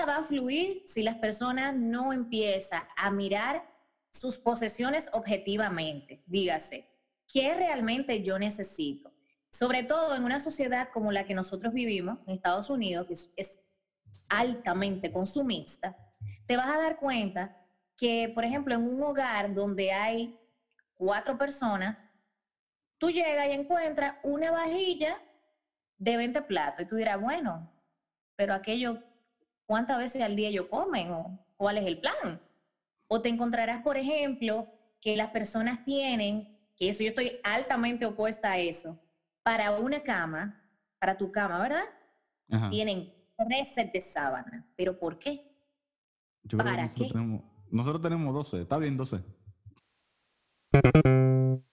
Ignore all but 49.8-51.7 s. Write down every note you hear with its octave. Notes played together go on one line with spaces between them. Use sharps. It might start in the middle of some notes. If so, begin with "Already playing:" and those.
C#3
B2
D#3
C3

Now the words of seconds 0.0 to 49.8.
va a fluir si las personas no empiezan a mirar sus posesiones objetivamente. Dígase, ¿Qué realmente yo necesito? Sobre todo en una sociedad como la que nosotros vivimos, en Estados Unidos, que es, altamente consumista, te vas a dar cuenta que, por ejemplo, en un hogar donde hay cuatro personas, tú llegas y encuentras una vajilla de 20 platos y tú dirás, bueno, pero aquello, ¿cuántas veces al día ellos comen? ¿O cuál es el plan? O te encontrarás, por ejemplo, que las personas tienen que eso yo estoy altamente opuesta a eso, para una cama, para tu cama, ¿verdad? Tienen tres sets de sábana. ¿Pero por qué? ¿Para qué? nosotros tenemos 12, está bien 12.